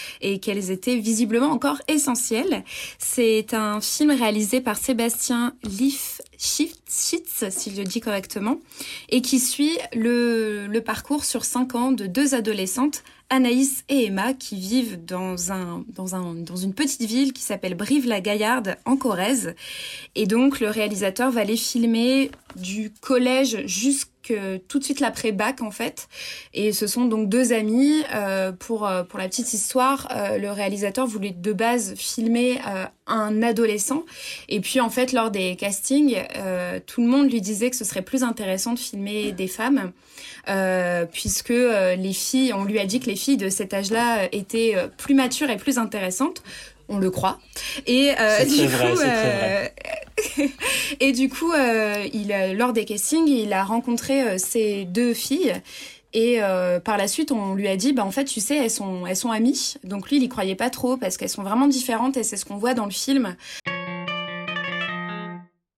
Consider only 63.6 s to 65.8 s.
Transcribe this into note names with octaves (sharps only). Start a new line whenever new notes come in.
F3 C#5
F3
F3 D5
F3
F3 D#5
D5
C#5
F3 D5
E5
F3 D#5
G#3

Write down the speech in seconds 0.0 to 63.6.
et qu'elles étaient visiblement encore essentielles. C'est un film réalisé par Sébastien Leaf Schitz, si je le dis correctement, et qui suit le, le parcours sur cinq ans de deux adolescentes Anaïs et Emma qui vivent dans, un, dans, un, dans une petite ville qui s'appelle Brive-la-Gaillarde en Corrèze. Et donc le réalisateur va les filmer du collège tout de suite l'après-bac en fait. Et ce sont donc deux amis. Euh, pour, euh, pour la petite histoire, euh, le réalisateur voulait de base filmer un adolescent. Et puis en fait, lors des castings, tout le monde lui disait que ce serait plus intéressant de filmer des femmes. puisque les filles, on lui a dit que les filles de cet âge-là étaient plus matures et plus intéressantes on le croit. Et du coup, et du coup, euh, il, lors des castings, il a rencontré euh, ces deux filles. Et euh, par la suite, on lui a dit, bah en fait, tu sais, elles sont, elles sont amies. Donc lui, il y croyait pas trop parce qu'elles sont vraiment différentes et c'est ce qu'on voit dans le film.